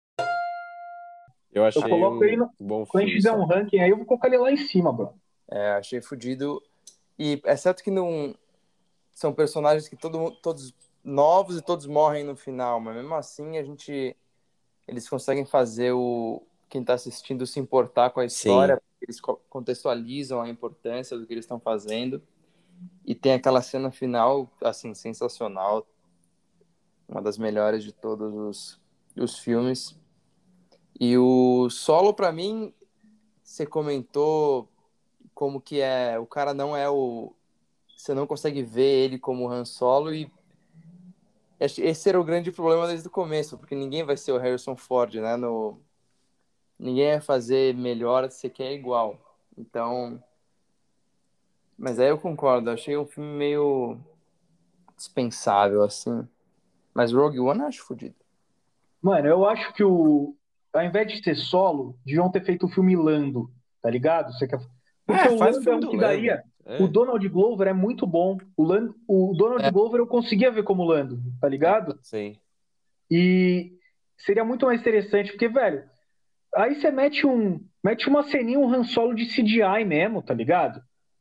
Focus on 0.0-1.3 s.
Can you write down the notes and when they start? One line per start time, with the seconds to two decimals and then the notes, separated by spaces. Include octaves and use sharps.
0.19 F5